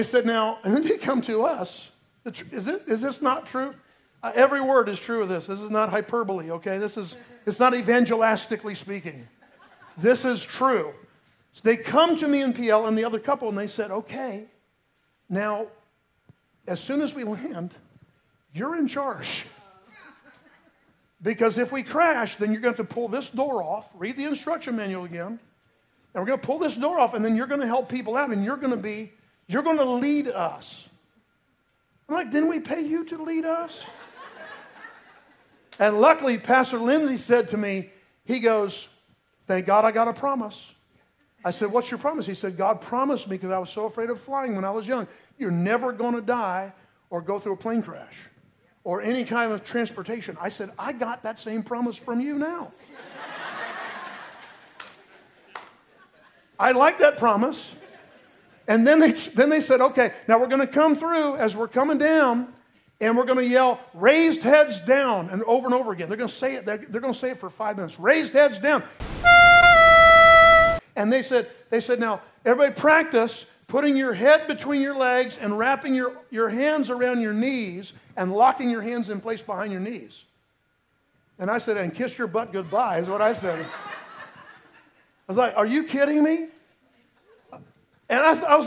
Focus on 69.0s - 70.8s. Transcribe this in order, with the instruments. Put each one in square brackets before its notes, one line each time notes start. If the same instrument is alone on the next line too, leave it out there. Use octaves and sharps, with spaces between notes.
[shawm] F5
F5
E5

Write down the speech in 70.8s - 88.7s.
And they said, they said, now, everybody practice putting your head between your legs and wrapping your, your hands around your knees and locking your hands in place behind your knees. And I said, and kiss your butt goodbye, is what I said. I was like, are you kidding me? And I, I was